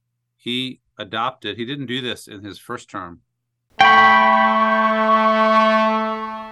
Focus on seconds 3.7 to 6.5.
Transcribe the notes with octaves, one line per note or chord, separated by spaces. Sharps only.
A3 G5 B5 C#6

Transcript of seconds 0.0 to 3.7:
he adopted, he didn't do this in his first term,